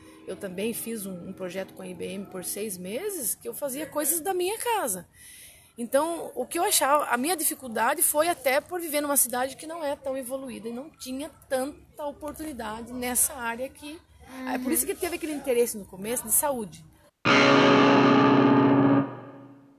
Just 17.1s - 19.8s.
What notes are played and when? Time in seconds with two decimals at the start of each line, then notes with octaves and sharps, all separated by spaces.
17.26 B1 C#3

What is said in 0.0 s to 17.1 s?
eu também fiz um, um projeto com a IBM por seis meses que eu fazia coisas da minha casa. Então, o que eu achava, a minha dificuldade foi até por viver numa cidade que não é tão evoluída e não tinha tanta oportunidade nessa área aqui. É por isso que teve aquele interesse no começo de saúde.